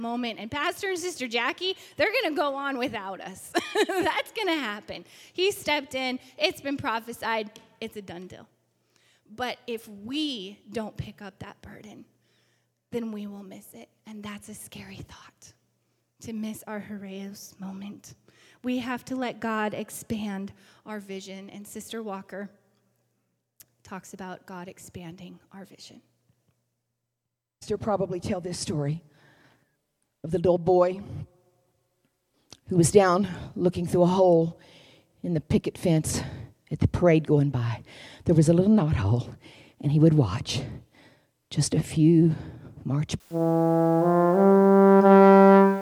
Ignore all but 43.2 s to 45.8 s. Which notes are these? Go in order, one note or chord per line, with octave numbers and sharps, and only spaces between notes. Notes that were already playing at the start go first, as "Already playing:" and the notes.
E3
F3
G3
G3